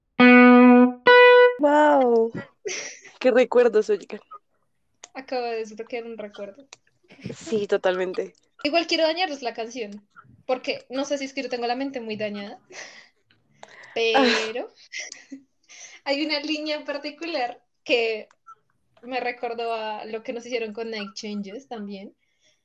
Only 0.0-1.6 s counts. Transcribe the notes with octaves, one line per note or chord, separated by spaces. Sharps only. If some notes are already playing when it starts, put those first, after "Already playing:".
B3
B4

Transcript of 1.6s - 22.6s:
¡Wow! ¡Qué recuerdos, oigan! Acabo de desbloquear un recuerdo. Sí, totalmente. Igual quiero dañarles la canción, porque no sé si es que yo tengo la mente muy dañada, pero hay una línea en particular que me recordó a lo que nos hicieron con Night Changes también.